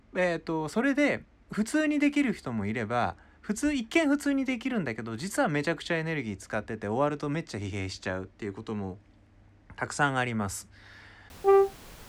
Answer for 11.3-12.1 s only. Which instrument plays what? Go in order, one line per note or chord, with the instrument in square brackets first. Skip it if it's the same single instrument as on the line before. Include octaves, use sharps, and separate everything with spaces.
[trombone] G4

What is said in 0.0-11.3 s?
えー、とそれで普通にできる人もいれば普通一見普通にできるんだけど実はめちゃくちゃエネルギー使ってて終わるとめっちゃ疲弊しちゃうっていうこともたくさんあります。